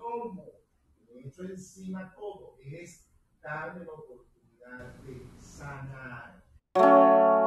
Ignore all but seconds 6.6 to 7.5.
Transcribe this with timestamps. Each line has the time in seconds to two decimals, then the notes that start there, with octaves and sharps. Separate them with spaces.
6.75 F#3
6.79 A3
6.83 C#4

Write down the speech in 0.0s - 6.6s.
lomo, lo he hecho encima todo, es darme la oportunidad de sanar.